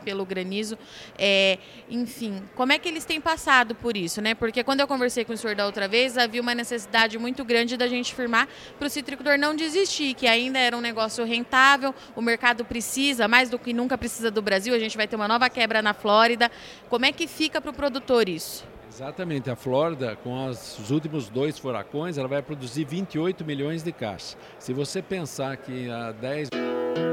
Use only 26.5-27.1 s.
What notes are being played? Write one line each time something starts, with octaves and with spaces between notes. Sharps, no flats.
B2 B3 E4 G#4
E3 B3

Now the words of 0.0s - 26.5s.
e pelo granizo, é, enfim, como é que eles têm passado por isso, né? Porque quando eu conversei com o senhor da outra vez, havia uma necessidade muito grande da gente firmar para o citricultor não desistir, que ainda era um negócio rentável, o mercado precisa, mais do que nunca precisa do Brasil, a gente vai ter uma nova quebra na Flórida. Como é que fica para o produtor isso? Exatamente, a Flórida, com os últimos dois furacões, ela vai produzir 28 milhões de caixas. Se você pensar que há 10,